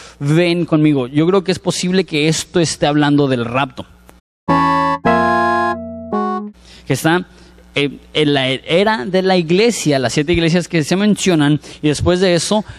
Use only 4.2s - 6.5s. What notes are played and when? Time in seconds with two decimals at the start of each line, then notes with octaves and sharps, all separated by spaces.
4.49 E2 E3 C#4 C#5 A5 B5
5.05 F2 A#3 F4 E5 G#5
6.13 G#3 F#4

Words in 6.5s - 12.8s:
Que está eh, en la era de la iglesia, las siete iglesias que se mencionan, y después de eso